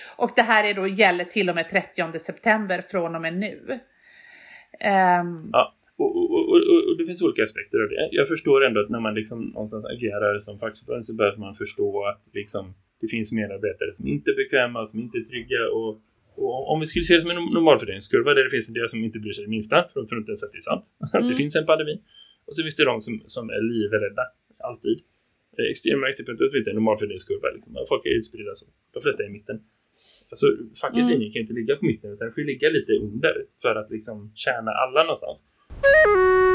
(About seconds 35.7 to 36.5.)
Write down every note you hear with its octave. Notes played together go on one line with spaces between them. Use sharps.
C#5
D#5
G#4
F#4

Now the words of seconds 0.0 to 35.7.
och det här är då gäller till och med 30 september från och med nu. Um, ja. Och, och, och, det finns olika aspekter av det. Jag förstår ändå att när man liksom någonstans agerar som fackförbund så behöver man förstå att liksom, det finns medarbetare som inte är bekväma, som inte är trygga och, och om vi skulle se det som en normalfördelningskurva där det finns en del som inte bryr sig det minsta för att inte ens att det är sant, att det finns en pandemi. Och så finns det de som, som är livrädda, alltid. Extrema ytterpunkter finns en normalfördelningskurva, liksom. folk är utspridda så. De flesta är i mitten. Alltså, fackets mm. linje kan inte ligga på mitten utan det får ligga lite under för att liksom tjäna alla någonstans.